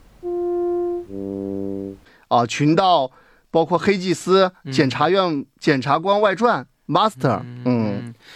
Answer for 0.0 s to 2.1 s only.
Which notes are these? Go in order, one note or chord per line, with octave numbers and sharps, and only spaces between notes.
F4
G2